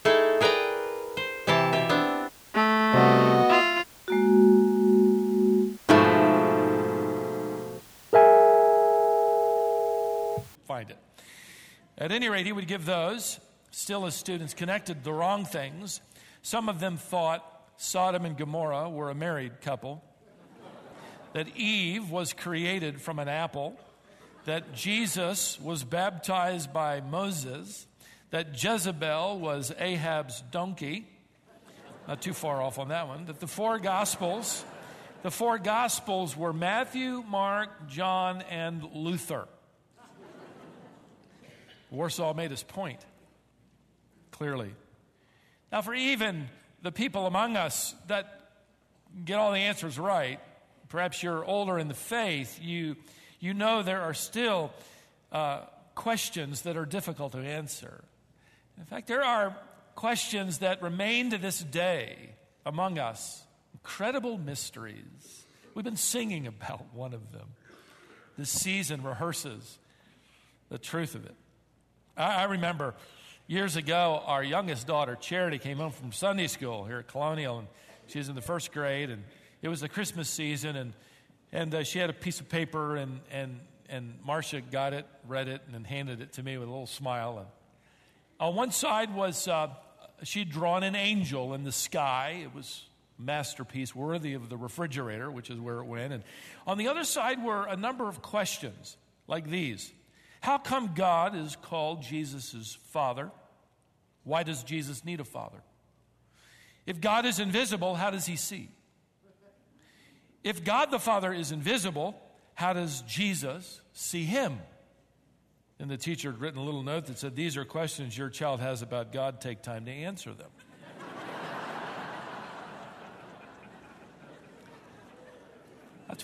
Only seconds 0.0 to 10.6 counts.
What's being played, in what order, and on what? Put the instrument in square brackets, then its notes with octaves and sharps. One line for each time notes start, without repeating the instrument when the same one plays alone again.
[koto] A3 D#4 E4 G#4 A4
G#4 A#4 B4 D5 G5 A#5
C5
C3 E3 E4 G4 A5
B2 G4 E5
B3 C4 D4
[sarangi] A3
[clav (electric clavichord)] C3 G3 [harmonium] B3 F#4 D#5
[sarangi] F4 [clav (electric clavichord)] E5
[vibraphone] G#3 A#3 F#4
[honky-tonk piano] G#2 [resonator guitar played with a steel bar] B2 F3 A3
[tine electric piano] G#4 A#4 E5 G#5